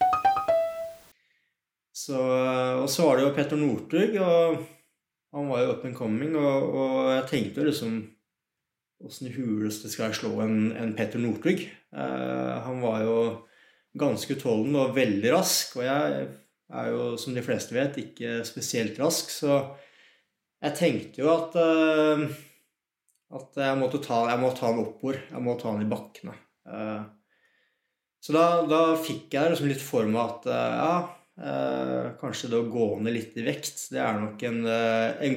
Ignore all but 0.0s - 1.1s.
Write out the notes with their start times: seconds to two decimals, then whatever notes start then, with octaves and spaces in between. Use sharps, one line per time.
0.01 F#5
0.13 D#6
0.25 G5
0.36 D#6
0.48 E5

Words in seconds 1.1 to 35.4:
så, og så var det jo Petter Northug, og han var jo up and coming, og, og jeg tenkte jo liksom Åssen i huleste skal jeg slå en, en Petter Northug? Eh, han var jo ganske utholden og veldig rask, og jeg er jo, som de fleste vet, ikke spesielt rask, så jeg tenkte jo at eh, at jeg måtte ta, jeg må ta han oppover. Jeg må ta han i bakkene. Eh, så da, da fikk jeg liksom litt for meg at eh, ja, eh, kanskje det å gå ned litt i vekt, det er nok en, eh, en